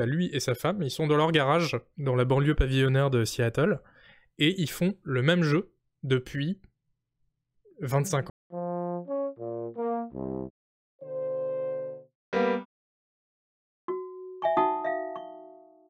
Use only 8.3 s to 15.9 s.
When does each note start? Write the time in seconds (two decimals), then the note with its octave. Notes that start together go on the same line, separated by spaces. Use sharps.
8.52 F3
9.06 C#4
9.38 A#2
9.76 A#3
10.13 C2
11.02 B2 D3 C5
12.33 G3 A#3 B3
13.88 F#4
14.42 E5 G#5 C#6
14.57 D#4 F#4 F#5 A5 C#6 D#6
14.84 E5 F5
15.16 C#6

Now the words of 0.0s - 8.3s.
y a lui et sa femme, ils sont dans leur garage, dans la banlieue pavillonnaire de Seattle, et ils font le même jeu depuis 25